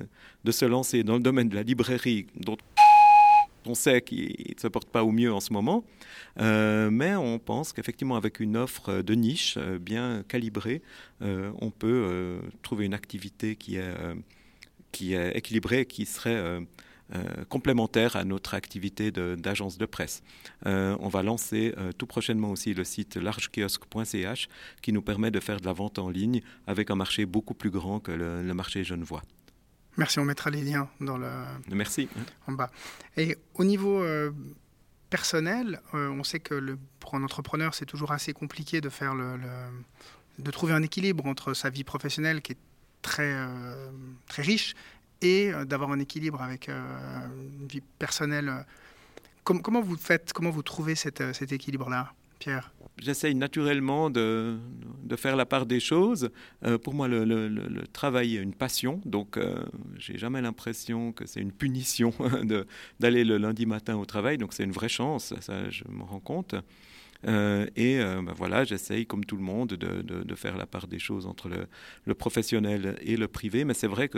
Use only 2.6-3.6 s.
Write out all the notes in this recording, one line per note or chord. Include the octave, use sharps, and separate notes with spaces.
G#5